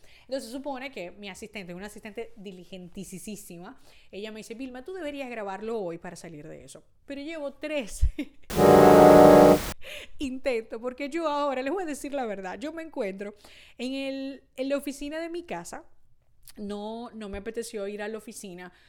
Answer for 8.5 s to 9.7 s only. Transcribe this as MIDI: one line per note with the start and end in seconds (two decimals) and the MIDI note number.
8.53 9.52 43
8.53 9.52 50
8.53 9.52 51
8.53 9.52 54
8.53 9.52 56